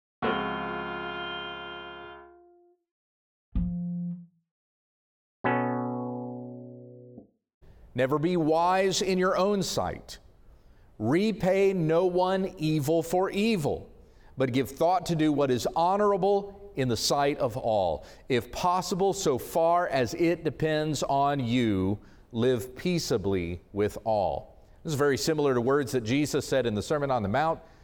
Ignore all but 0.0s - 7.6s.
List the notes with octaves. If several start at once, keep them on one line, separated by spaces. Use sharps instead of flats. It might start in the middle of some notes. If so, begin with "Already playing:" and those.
C#2 F3 A#3 C4 F4 F#4 A4 C5
F3
B2 B3 C#4 A4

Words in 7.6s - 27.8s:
Never be wise in your own sight. Repay no one evil for evil, but give thought to do what is honorable in the sight of all. If possible, so far as it depends on you, live peaceably with all. This is very similar to words that Jesus said in the Sermon on the Mount